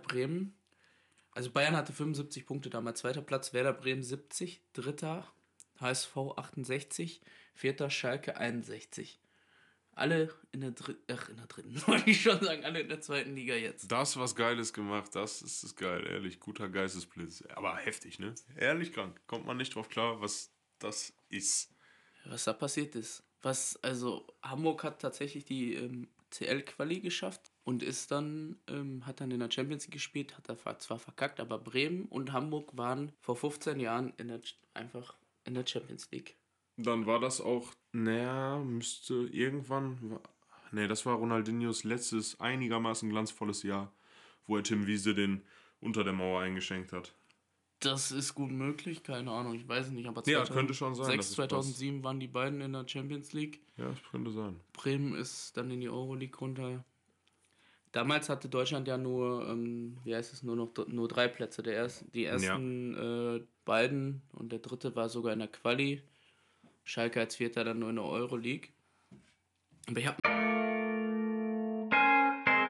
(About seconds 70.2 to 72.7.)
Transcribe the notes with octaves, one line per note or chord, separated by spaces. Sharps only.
A3 F4 A#4 D5
C#4 A#4 C5 G#5
G#3 C4 G#4 A#4 C5